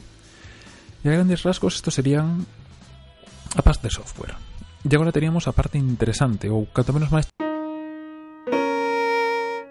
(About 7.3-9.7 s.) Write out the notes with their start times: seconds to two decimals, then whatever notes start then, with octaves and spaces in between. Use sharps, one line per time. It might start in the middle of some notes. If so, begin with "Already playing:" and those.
7.40 D#4
8.47 B3
8.52 C#4 A#4